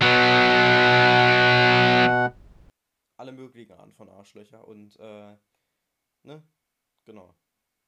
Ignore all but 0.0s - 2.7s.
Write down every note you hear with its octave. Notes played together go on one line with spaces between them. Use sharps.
B2 F#3 B3 F#5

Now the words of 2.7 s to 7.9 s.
alle möglichen Arten von Arschlöcher und äh, ne? Genau.